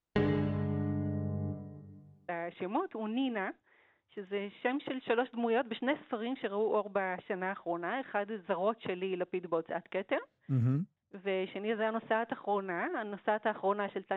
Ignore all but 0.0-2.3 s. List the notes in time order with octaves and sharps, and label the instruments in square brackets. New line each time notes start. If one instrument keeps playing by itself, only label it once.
[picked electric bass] G2 D3 G#3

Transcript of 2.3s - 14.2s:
השמות הוא נינה, שזה שם של שלוש דמויות בשני ספרים שראו אור בשנה האחרונה, אחד זרות שלי, לפיד בהוצאת כתר, ושני זה הנוסעת האחרונה, הנוסעת האחרונה של טל